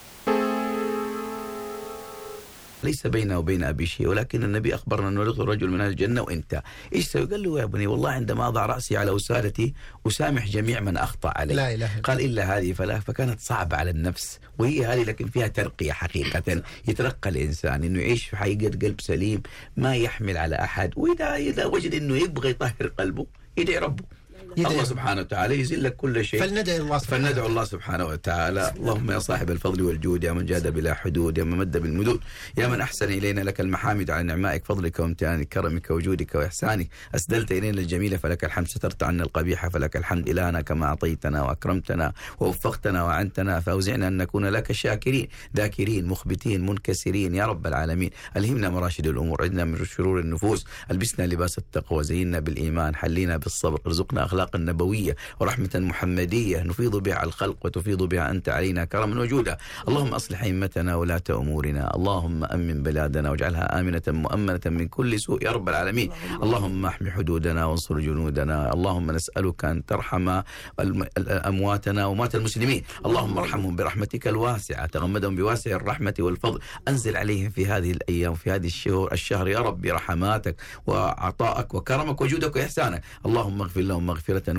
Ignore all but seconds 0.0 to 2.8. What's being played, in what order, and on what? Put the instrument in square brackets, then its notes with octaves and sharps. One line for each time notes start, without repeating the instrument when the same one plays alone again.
[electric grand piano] A3 C4 G#4 A4